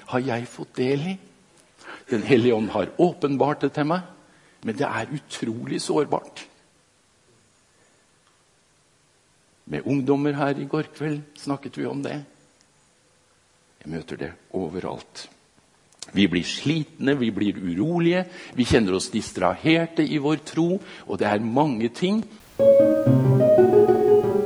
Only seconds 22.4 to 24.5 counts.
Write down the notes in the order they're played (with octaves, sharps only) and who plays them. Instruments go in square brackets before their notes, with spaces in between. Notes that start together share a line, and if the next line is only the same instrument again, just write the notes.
[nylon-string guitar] C#5
D#4
C3
G3
D#5
F#4
G#4
F#4
G#4
G3